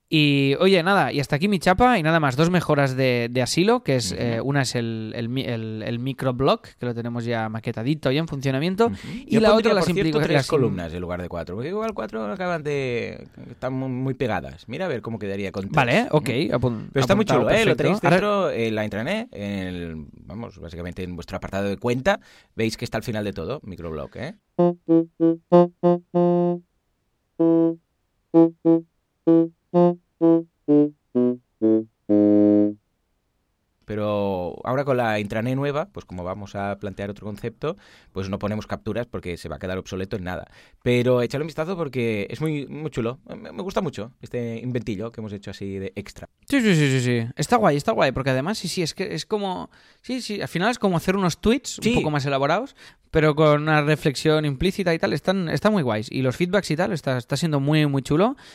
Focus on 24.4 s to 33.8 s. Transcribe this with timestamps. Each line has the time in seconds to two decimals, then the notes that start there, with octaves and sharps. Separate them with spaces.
24.59 F3
24.89 E3
25.21 E3
25.52 F3
25.83 F3
26.15 F3
27.39 E3
28.34 E3
28.65 E3
29.27 E3
29.74 F3
30.22 E3
30.68 D3
31.15 B2
31.62 A2
32.09 G#2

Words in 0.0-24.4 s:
Y oye, nada, y hasta aquí mi chapa y nada más, dos mejoras de, de asilo, que es eh, una es el, el, el, el microblog, que lo tenemos ya maquetadito y en funcionamiento, y Yo la pondría, otra las por cierto, implica- tres columnas en lugar de cuatro. Porque igual cuatro acaban de... Están muy, pegadas. Mira a ver cómo quedaría con tres. Vale, ok. Apun- Pero está muy chulo, ¿eh? Lo tenéis Ahora- dentro en la intranet, en el, vamos, básicamente en vuestro apartado de cuenta, veis que está al final de todo, microblog, ¿eh?